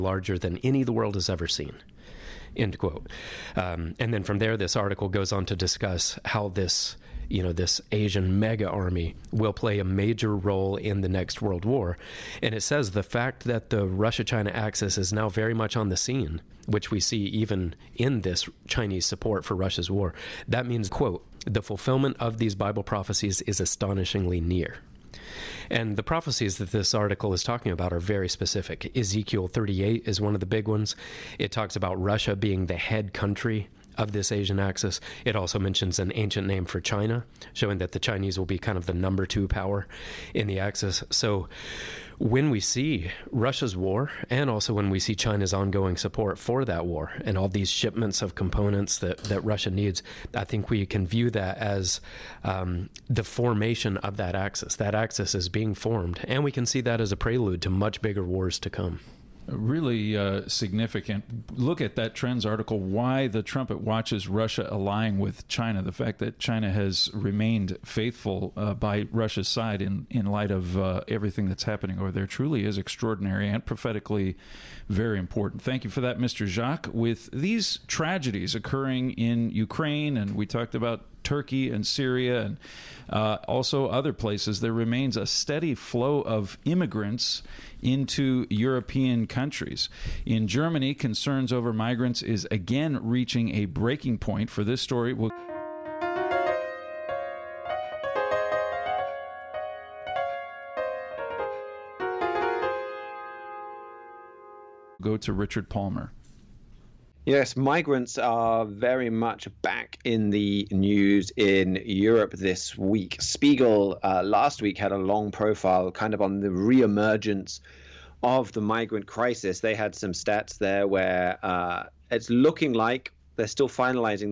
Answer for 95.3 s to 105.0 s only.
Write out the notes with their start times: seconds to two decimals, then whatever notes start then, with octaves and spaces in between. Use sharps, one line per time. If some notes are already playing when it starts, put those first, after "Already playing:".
Already playing: F4
95.49 D#4
95.55 F4
95.85 D#4
96.01 F4
96.16 D#4 F#4
96.31 C#5 F5
96.46 C5 D#5
97.09 C#5 F5
97.65 F5
97.69 D#5 F#5
97.92 D#5
98.04 C#5
98.15 G#4 C5
98.31 C5 D#5
98.52 C5 D#5
98.72 F5
98.86 F#5
98.98 C#5 F5
99.54 D#5 F#5
100.07 F#5
100.16 C#5 F5
100.77 C5 D#5
101.11 D#5
101.18 A#4 C#5
101.30 A#4
101.38 G#4 C5
102.00 F#4 A#4
102.21 F4 G#4
102.35 G#4
102.41 F#4 A#4
102.62 G#4 C5